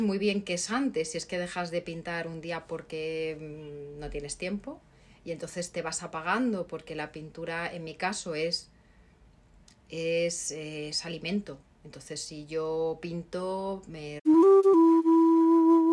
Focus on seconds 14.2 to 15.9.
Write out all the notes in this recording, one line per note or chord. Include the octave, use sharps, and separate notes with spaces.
D#4
E4
G4
G4
E4
E4